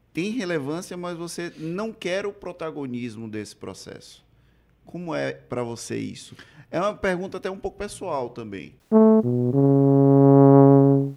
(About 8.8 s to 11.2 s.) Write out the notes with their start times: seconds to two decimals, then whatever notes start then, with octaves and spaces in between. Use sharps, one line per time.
8.92 A3
9.23 B2
9.53 C#3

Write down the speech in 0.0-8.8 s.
tem relevância, mas você não quer o protagonismo desse processo. Como é para você isso? É uma pergunta até um pouco pessoal também.